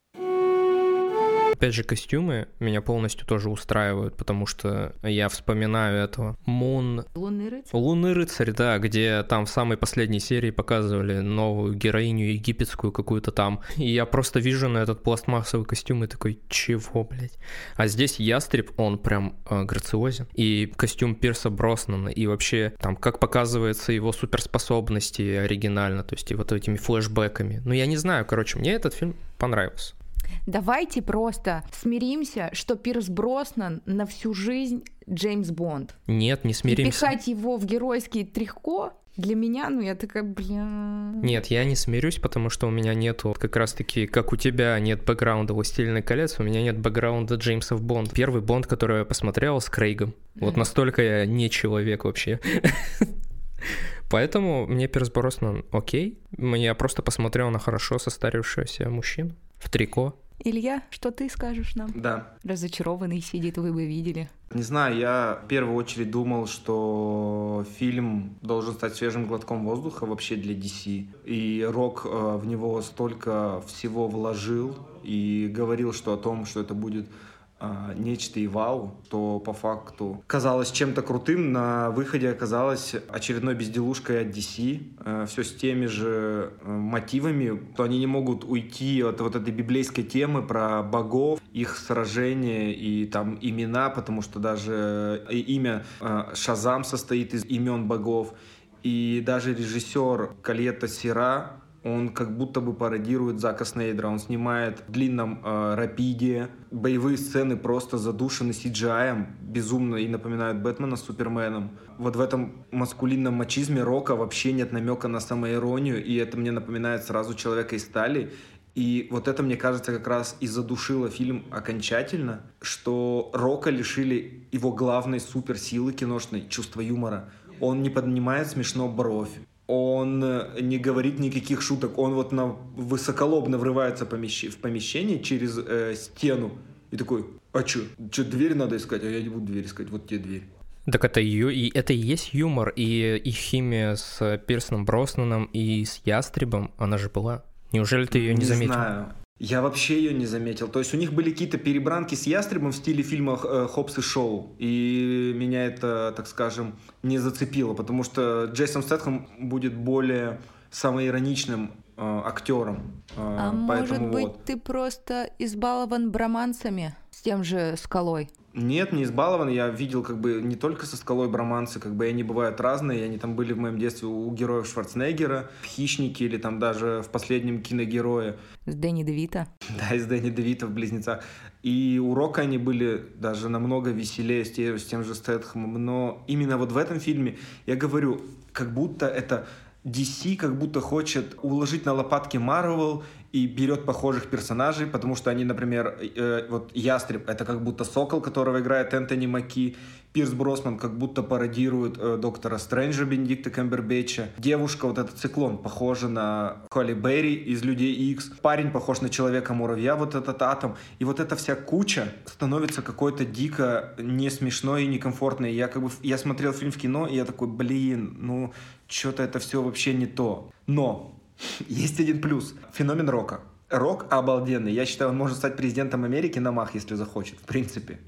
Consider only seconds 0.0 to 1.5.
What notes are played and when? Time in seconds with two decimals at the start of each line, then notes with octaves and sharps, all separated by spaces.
0.19 F#4
1.11 A4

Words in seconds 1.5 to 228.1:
Опять же, костюмы меня полностью тоже устраивают, потому что я вспоминаю этого. Мун... Лунный рыцарь? Лунный рыцарь, да, где там в самой последней серии показывали новую героиню египетскую какую-то там. И я просто вижу на этот пластмассовый костюм и такой, чего, блядь? А здесь ястреб, он прям э, грациозен. И костюм Пирса Броснана, и вообще там, как показывается его суперспособности оригинально, то есть и вот этими флешбэками оценками. Ну, я не знаю, короче, мне этот фильм понравился. Давайте просто смиримся, что Пирс Броснан на всю жизнь Джеймс Бонд. Нет, не смиримся. И пихать его в геройский трихко для меня, ну я такая, бля... Нет, я не смирюсь, потому что у меня нету как раз-таки, как у тебя нет бэкграунда «Властелина колец», у меня нет бэкграунда Джеймсов Бонд. Первый Бонд, который я посмотрел с Крейгом. Вот настолько я не человек вообще. Поэтому мне Пирс Броснан окей. Я просто посмотрел на хорошо состарившегося мужчину в трико. Илья, что ты скажешь нам? Да. Разочарованный сидит, вы бы видели. Не знаю, я в первую очередь думал, что фильм должен стать свежим глотком воздуха вообще для DC. И Рок э, в него столько всего вложил и говорил, что о том, что это будет а, нечто и вау, то по факту казалось чем-то крутым, на выходе оказалось очередной безделушкой от DC, э, все с теми же э, мотивами, то они не могут уйти от вот этой библейской темы про богов, их сражения и там имена, потому что даже э, имя Шазам состоит из имен богов, и даже режиссер Калета Сира он как будто бы пародирует Зака Снейдера. Он снимает в длинном э, рапиде. Боевые сцены просто задушены CGI, безумно и напоминают Бэтмена с Суперменом. Вот в этом маскулинном мачизме Рока вообще нет намека на самоиронию, и это мне напоминает сразу Человека из стали. И вот это, мне кажется, как раз и задушило фильм окончательно, что Рока лишили его главной суперсилы киношной, чувства юмора. Он не поднимает смешно бровь он э, не говорит никаких шуток, он вот на высоколобно врывается помещ... в помещение через э, стену и такой, а что, что дверь надо искать, а я не буду дверь искать, вот тебе дверь. Так это, и это и есть юмор, и их химия с Пирсоном Броснаном и с Ястребом, она же была. Неужели ты ее не, не заметил? Знаю. Я вообще ее не заметил. То есть у них были какие-то перебранки с ястребом в стиле фильма э, Хопс и Шоу. И меня это, так скажем, не зацепило, потому что Джейсон Стэтхэм будет более самоироничным э, актером. Э, а может быть, вот. ты просто избалован бромансами с тем же скалой? Нет, не избалован. Я видел как бы не только со скалой бромансы, как бы они бывают разные. Они там были в моем детстве у героев Шварценеггера, Хищники или там даже в последнем киногерое. С Дэнни Девита. Да, из Дэнни Девита в Близнецах. И у Рока они были даже намного веселее с тем, с тем же Стэтхэмом. Но именно вот в этом фильме, я говорю, как будто это DC как будто хочет уложить на лопатки Marvel и берет похожих персонажей, потому что они, например, э, вот Ястреб— это как будто Сокол, которого играет Энтони Маки, Пирс Бросман как будто пародирует э, доктора Стрэнджа Бенедикта Кэмбербэтча. Девушка, вот этот циклон, похожа на Холли Берри из «Людей Икс». Парень похож на Человека-муравья, вот этот атом. И вот эта вся куча становится какой-то дико не смешной и некомфортной. Я как бы, я смотрел фильм в кино, и я такой, блин, ну, что-то это все вообще не то. Но есть один плюс. Феномен рока. Рок обалденный. Я считаю, он может стать президентом Америки на мах, если захочет, в принципе.